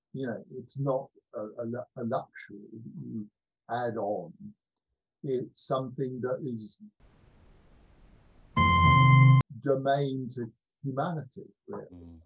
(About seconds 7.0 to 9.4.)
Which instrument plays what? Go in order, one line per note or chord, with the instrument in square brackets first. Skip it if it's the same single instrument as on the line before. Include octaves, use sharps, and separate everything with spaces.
[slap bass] F2 E3 A3 [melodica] C6
[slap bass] C3 D#3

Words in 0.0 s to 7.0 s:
You know, it's not a, a, a luxury you add on. It's something that is